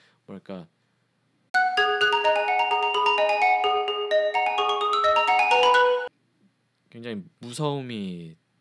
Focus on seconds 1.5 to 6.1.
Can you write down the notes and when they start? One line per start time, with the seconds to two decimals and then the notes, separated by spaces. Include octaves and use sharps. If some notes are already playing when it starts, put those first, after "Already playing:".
1.54 F#5 F#6
1.77 G#4 G#6
2.01 G#4 F#6
2.13 A#5
2.24 D#5 A#5
2.36 G#5
2.48 F#5
2.59 A#5
2.71 G#4 A#5
2.83 A#5
2.94 G#4 B5
3.06 A#5
3.18 D#5 G#5
3.29 G#5
3.42 F#5
3.64 G#4
3.88 G#4
4.11 D#5
4.34 F#5 A#5
4.46 G#5
4.58 G#4 C#6
4.69 C#6
4.81 G#4 D#6
4.93 E6
5.04 D#5 E6
5.16 A#5
5.28 F#5 A#5
5.39 G#5
5.51 B4 A#5
5.63 B5
5.74 B4 F#6